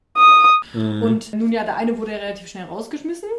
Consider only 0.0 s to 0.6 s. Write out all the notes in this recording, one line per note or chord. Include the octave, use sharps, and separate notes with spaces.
D#6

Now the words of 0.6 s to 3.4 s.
Und nun ja, der eine wurde relativ schnell rausgeschmissen.